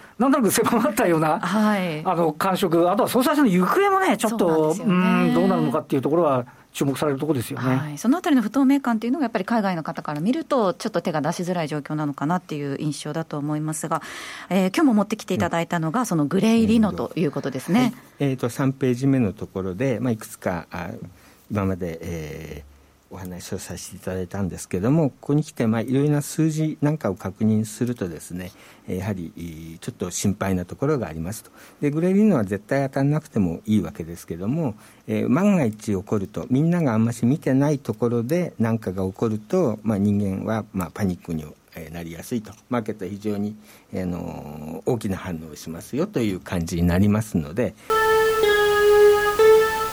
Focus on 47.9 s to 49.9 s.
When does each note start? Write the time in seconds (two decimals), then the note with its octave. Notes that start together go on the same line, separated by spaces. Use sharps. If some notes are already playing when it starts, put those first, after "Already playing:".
Already playing: A4
48.43 G#4
49.39 A4